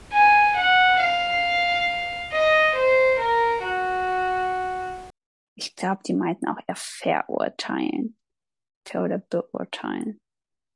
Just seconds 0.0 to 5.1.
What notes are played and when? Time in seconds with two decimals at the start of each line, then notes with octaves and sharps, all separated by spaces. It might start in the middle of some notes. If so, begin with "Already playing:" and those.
0.13 G#5
0.56 F#5
1.00 F5
2.32 D#5
2.75 C5
3.19 A#4
3.63 F#4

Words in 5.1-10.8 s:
Ich glaube, die meinten auch eher verurteilen. Ver- oder beurteilen.